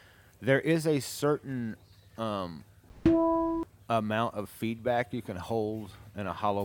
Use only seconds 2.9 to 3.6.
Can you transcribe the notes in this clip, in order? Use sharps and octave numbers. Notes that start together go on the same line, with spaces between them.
E4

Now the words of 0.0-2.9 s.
there is a certain um,